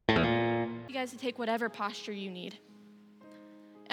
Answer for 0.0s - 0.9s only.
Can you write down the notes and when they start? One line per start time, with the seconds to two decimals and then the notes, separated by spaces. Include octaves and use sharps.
0.09 A2
0.16 E2
0.23 A#2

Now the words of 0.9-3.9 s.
you guys to take whatever posture you need. And